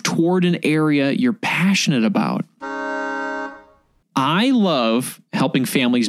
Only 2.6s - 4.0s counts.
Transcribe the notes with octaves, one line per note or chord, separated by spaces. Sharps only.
G#3 C#4 D#4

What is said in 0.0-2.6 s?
toward an area you're passionate about